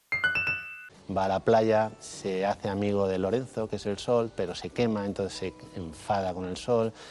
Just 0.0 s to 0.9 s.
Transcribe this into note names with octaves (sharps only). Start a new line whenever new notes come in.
C7
F#6
E7
E7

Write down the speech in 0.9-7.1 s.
va a la playa, se hace amigo de Lorenzo, que es el sol, pero se quema, entonces se enfada con el sol